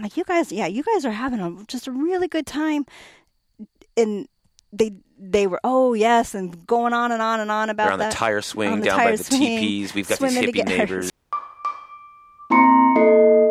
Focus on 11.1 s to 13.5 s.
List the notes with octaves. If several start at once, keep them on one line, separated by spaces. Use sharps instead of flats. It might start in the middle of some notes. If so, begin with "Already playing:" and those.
D6
D6
A#3 C4 E4 A#5 C6 C#7
A#3 E4 A4 D#5 C7